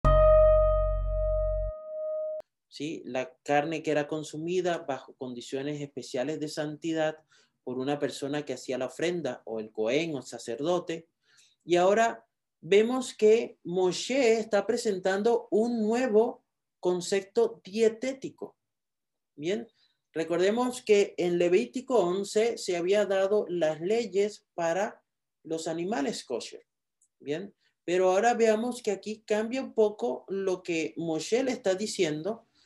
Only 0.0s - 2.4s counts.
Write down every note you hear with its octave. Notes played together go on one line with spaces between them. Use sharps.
F#1 D#5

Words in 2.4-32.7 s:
¿sí? la carne que era consumida bajo condiciones especiales de santidad por una persona que hacía la ofrenda, o el cohen o sacerdote. Y ahora vemos que Moshe está presentando un nuevo concepto dietético. Bien, recordemos que en Levítico 11 se había dado las leyes para los animales kosher. Bien, pero ahora veamos que aquí cambia un poco lo que Moshe le está diciendo,